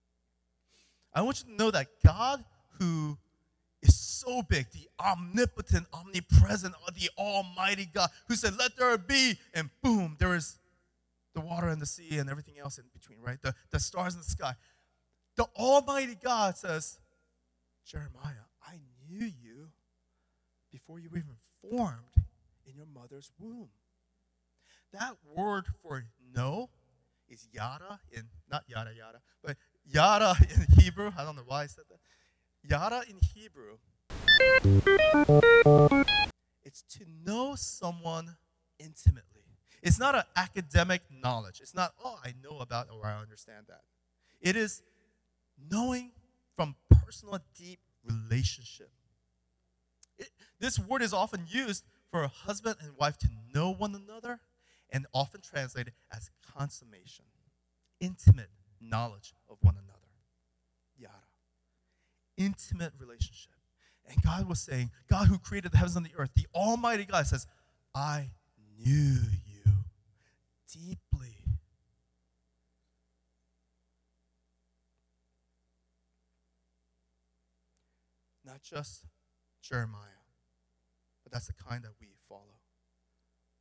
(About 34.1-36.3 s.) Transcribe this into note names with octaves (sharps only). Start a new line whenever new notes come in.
A6
C5
G2
G4
D#5
D4
D3
A#4
D3
D3
C#4
G#5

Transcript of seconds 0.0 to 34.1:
I want you to know that God, who is so big, the omnipotent, omnipresent, the almighty God, who said, Let there be, and boom, there is the water and the sea and everything else in between, right? The, the stars in the sky. The almighty God says, Jeremiah, I knew you before you were even formed in your mother's womb. That word for know is yada in, not yada yada, but yada in Hebrew. I don't know why I said that. Yada in Hebrew,